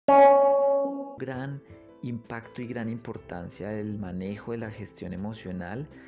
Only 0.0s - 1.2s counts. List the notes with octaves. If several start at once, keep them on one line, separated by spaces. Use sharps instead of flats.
C#4